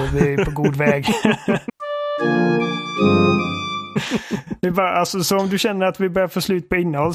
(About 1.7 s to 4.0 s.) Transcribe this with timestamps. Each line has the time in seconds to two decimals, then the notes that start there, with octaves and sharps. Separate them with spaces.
1.81 D5
2.20 D3 F3 A#3 G#5
2.60 D6
2.98 G2 D3 F3 G#3 C4 D#6
3.38 D6